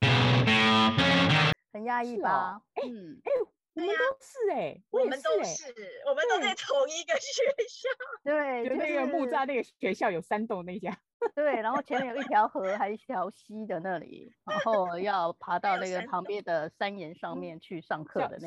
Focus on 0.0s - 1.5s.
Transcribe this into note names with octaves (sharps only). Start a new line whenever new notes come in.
B1 C#3
A2
F2 C#4
D3 D#3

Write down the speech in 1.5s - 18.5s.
很压抑吧？哎、哦，嗯，哎，我们都是哎、欸，我们都是，我们都在同一个学校。对，就那个木栅那个学校有山洞那家。对，然后前面有一条河，还有一条溪的那里，然后要爬到那个旁边的山岩上面去上课的那个。